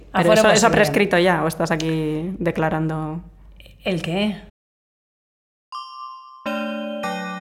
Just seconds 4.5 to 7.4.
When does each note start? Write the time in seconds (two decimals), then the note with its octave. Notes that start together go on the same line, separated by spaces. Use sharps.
5.72 C6 D6
6.46 A3 D4 C#5 D5 D#7 G7
7.03 F#3 G5 D6 F#6 A#6 D#7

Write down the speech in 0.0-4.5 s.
Pero Aforo eso, eso ha posible. prescrito ya, o estás aquí declarando. ¿El qué?